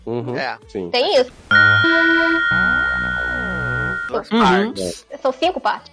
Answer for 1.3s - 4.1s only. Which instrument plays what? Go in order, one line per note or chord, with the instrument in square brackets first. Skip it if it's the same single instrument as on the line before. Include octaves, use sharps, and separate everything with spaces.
[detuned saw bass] G#2 [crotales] F6 F#6 A#6
[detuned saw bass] E4
B1